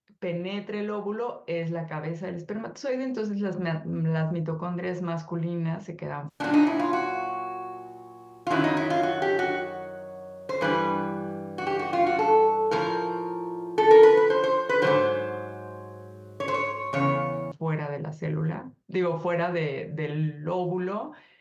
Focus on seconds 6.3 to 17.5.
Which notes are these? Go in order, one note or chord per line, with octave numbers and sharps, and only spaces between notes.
A#2 F#3 D4
D#4
E4
F4
F#4
F4
F#2 D#3 F#3 E4
D#4
E4
F4
F#4
G4
F#4
C5
G2 E3 G3 B4
F#4
G4
F#4
F4
F#4
A4
A2 F3 A#4
A4
A#4
B4
B4
C5
C5
B4
G#2 D#3 F#3 C5
C#5
C5
C#5
E2 C#3 C#5